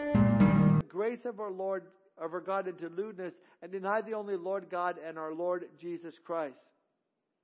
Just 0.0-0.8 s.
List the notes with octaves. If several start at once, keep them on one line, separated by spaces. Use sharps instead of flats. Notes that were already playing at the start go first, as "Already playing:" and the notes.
Already playing: D4
A#2 G#3
D#3 G3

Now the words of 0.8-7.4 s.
grace of our Lord, of our God into lewdness and deny the only Lord God and our Lord Jesus Christ.